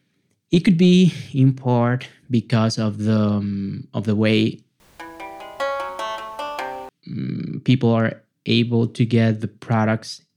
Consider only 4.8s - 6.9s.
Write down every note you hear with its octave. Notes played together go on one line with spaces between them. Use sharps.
E3
G3
G#3
C#4
F#3
A3
A3
D4
C3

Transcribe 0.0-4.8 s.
it could be in part because of the um, of the way